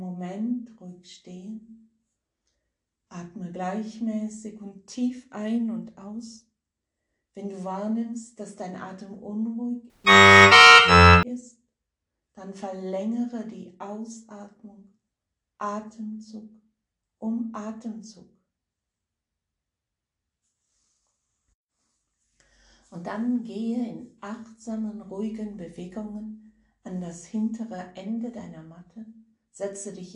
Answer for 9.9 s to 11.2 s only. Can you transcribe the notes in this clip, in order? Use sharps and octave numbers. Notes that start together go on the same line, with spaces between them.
G2 C#6 D#6 A#6
A#4 F#5 C6 D6 E6 F6
F2 E6